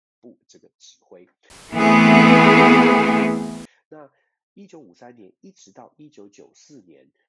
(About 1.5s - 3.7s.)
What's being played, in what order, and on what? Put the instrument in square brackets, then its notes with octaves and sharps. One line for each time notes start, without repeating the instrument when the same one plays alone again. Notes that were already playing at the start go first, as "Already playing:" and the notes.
[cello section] E3 A3 B3 C4 G#4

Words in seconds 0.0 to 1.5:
部这个指挥，